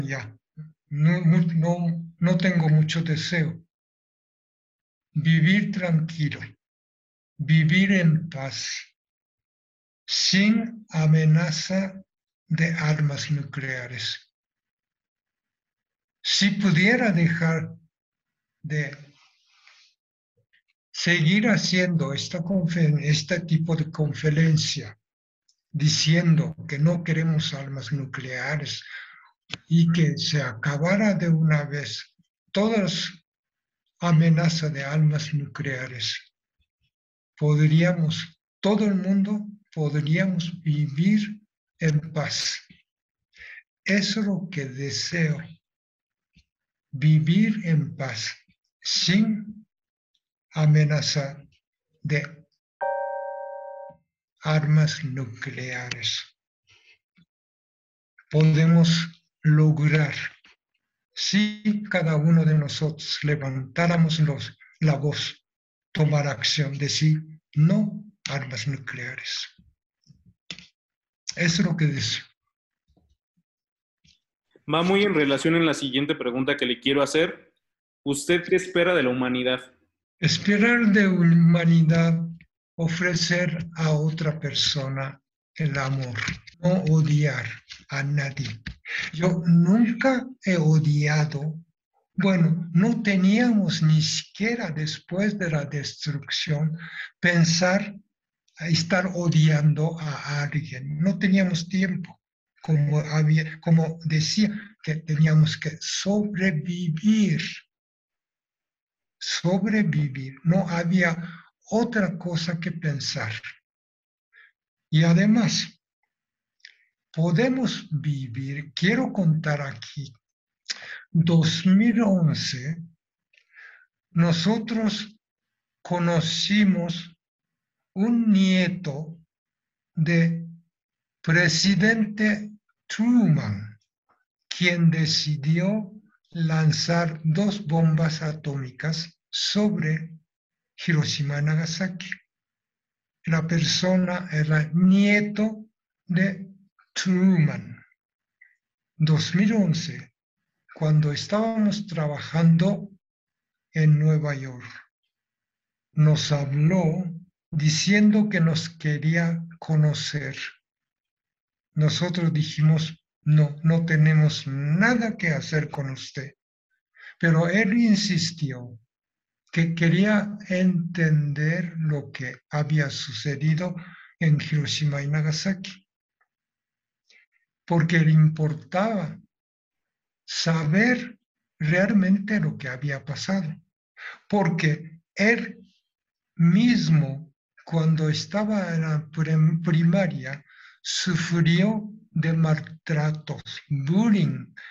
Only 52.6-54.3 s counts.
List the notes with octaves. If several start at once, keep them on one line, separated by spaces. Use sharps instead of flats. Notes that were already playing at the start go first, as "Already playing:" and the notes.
C#5 D5 G5 A#5 G6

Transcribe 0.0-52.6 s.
ya. No, no, no tengo mucho deseo. Vivir tranquilo, vivir en paz, sin amenaza de armas nucleares. Si pudiera dejar de seguir haciendo esta este tipo de conferencia, diciendo que no queremos armas nucleares y que se acabara de una vez todas amenazas de armas nucleares, podríamos, todo el mundo podríamos vivir en paz. Eso es lo que deseo, vivir en paz, sin amenaza de